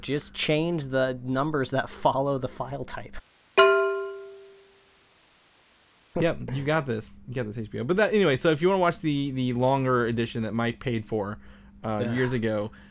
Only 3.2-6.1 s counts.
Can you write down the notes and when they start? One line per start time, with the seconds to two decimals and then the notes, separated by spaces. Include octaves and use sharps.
3.58 G4 E5 C6 F6